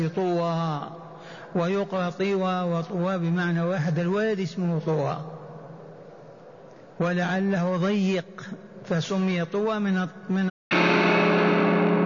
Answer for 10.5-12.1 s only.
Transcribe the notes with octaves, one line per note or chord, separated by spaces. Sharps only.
F3 F#3 G#3 D4 D#4 F4